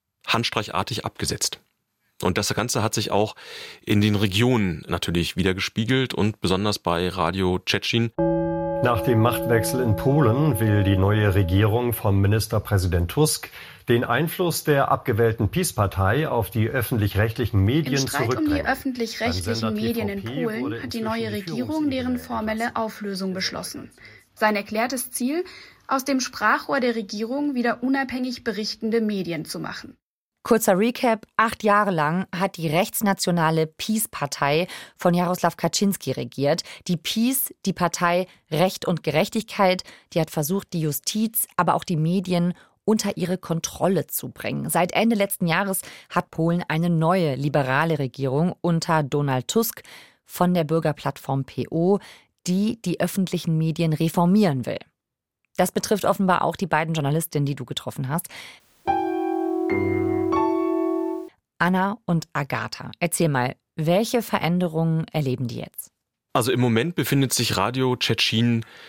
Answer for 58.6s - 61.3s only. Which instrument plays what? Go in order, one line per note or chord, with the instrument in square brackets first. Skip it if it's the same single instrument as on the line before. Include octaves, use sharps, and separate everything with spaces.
[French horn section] E4 F#4 [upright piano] G5 G#5
[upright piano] G2 C7
A5 C#6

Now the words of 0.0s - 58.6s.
handstreichartig abgesetzt. Und das Ganze hat sich auch in den Regionen natürlich wieder gespiegelt und besonders bei Radio Tschetschen. Nach dem Machtwechsel in Polen will die neue Regierung von Ministerpräsident Tusk den Einfluss der abgewählten PiS-Partei auf die öffentlich-rechtlichen Medien Im Streit um die öffentlich-rechtlichen Medien in Polen hat die neue Regierung deren formelle Auflösung beschlossen. Sein erklärtes Ziel, aus dem Sprachrohr der Regierung wieder unabhängig berichtende Medien zu machen. Kurzer Recap. Acht Jahre lang hat die rechtsnationale Peace-Partei von Jaroslaw Kaczynski regiert. Die Peace, die Partei Recht und Gerechtigkeit, die hat versucht, die Justiz, aber auch die Medien unter ihre Kontrolle zu bringen. Seit Ende letzten Jahres hat Polen eine neue liberale Regierung unter Donald Tusk von der Bürgerplattform PO, die die öffentlichen Medien reformieren will. Das betrifft offenbar auch die beiden Journalistinnen, die du getroffen hast.